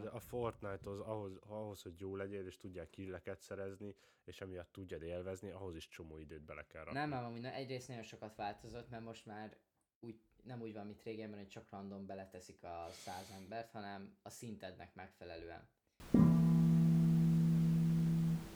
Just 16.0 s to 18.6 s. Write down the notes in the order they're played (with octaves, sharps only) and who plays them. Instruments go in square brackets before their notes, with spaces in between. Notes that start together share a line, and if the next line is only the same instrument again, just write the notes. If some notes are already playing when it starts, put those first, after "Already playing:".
[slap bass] E3 G3 A#3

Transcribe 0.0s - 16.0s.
Na de a Fortnite az ahhoz, ahhoz, hogy jó legyél, és tudják killeket szerezni, és emiatt tudjad élvezni, ahhoz is csomó időt bele kell rakni. Nem, nem, amúgy egyrészt nagyon sokat változott, mert most már úgy, nem úgy van, mint régenben, hogy csak random beleteszik a száz embert, hanem a szintednek megfelelően.